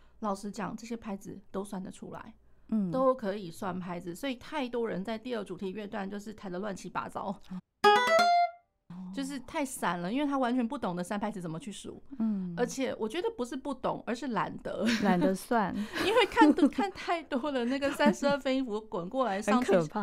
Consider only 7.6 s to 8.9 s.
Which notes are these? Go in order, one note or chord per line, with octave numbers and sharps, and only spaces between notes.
G#4
B4
E5
F5